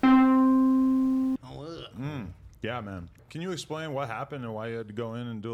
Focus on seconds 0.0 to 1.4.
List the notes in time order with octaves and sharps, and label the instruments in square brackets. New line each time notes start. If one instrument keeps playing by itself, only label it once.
[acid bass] C4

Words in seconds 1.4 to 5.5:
Oh, hood. Mm. Yeah, man. Can you explain what happened and why you had to go in and do a